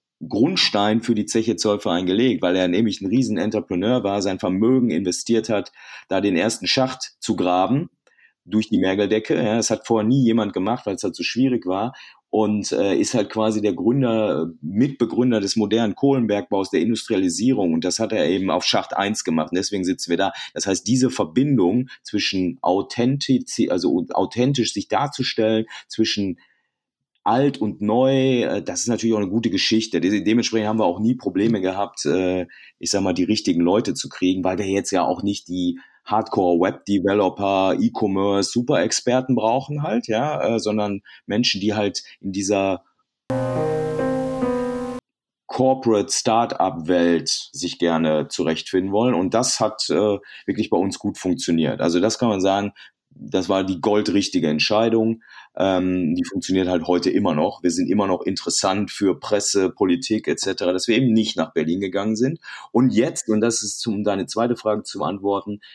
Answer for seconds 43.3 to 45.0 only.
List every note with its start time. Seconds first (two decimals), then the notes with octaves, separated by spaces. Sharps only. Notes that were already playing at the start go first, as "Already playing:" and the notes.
Already playing: B2 C4
43.56 D#3
43.99 C4
44.42 B3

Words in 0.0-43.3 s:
Grundstein für die Zeche Zollverein gelegt, weil er nämlich ein riesen Entrepreneur war, sein Vermögen investiert hat, da den ersten Schacht zu graben durch die Mergeldecke. Ja, das hat vorher nie jemand gemacht, weil es halt so schwierig war und äh, ist halt quasi der Gründer, Mitbegründer des modernen Kohlenbergbaus, der Industrialisierung und das hat er eben auf Schacht 1 gemacht und deswegen sitzen wir da. Das heißt, diese Verbindung zwischen authentisch, also authentisch sich darzustellen, zwischen alt und neu, äh, das ist natürlich auch eine gute Geschichte. Dementsprechend haben wir auch nie Probleme gehabt, äh, ich sag mal, die richtigen Leute zu kriegen, weil wir jetzt ja auch nicht die Hardcore-Web-Developer, E-Commerce, Super-Experten brauchen halt, ja, äh, sondern Menschen, die halt in dieser